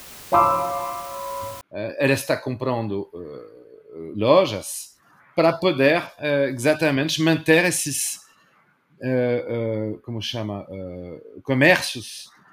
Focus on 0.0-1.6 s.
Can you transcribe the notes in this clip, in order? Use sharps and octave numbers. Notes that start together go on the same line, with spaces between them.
C#5 F5 B5 C6 D6 E6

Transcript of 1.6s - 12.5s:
ela está comprando lojas para poder exatamente manter esses, como chama, comércios